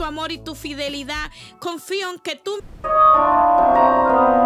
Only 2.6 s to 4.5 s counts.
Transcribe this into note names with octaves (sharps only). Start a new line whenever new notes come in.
C#5 D#5
D4 E4 F4
C3 F#3
C3 C5 A#5
B3 B4 F5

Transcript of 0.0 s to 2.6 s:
amor y tu fidelidad. Confío en que tú